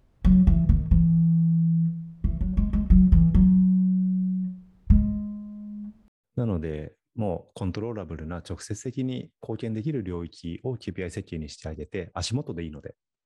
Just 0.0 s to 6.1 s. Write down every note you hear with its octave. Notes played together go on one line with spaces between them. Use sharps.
F#3
E3
D#3
E3
E3
F#3
G#3
G#3
F#3
E3
F#3
G#3